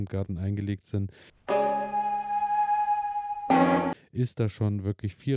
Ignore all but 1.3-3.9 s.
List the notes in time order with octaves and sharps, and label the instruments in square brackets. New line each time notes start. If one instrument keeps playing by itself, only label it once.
[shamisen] C#3 G#3 D5 [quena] G#5
[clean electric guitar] F2 C4 A5 [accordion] D#3 C#4 [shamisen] B4 G5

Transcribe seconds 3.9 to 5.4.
ist da schon wirklich viel